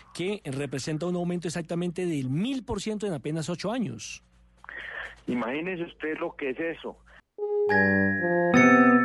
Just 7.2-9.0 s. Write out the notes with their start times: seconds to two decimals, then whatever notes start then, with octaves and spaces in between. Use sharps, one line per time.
7.39 G#4
7.69 G2 G#5 G#6 A#6
8.20 F3
8.54 C3 B3 E6 A6 C#7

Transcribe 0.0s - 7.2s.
que representa un aumento exactamente del 1.000% en apenas ocho años. Imagínese usted lo que es eso.